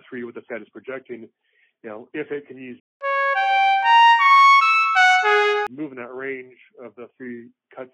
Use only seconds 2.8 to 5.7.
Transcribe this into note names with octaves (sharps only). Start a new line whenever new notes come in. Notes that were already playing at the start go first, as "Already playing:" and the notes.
C#5
G5
A#5
C#6
E6
F#5
G#4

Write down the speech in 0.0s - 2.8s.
three what the Fed is projecting you know, if it can use